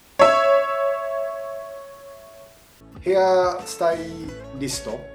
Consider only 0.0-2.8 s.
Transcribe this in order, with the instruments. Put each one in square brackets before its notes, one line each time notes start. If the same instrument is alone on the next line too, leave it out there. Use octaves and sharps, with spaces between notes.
[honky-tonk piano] C#5 E5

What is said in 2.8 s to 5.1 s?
ヘアスタイリスト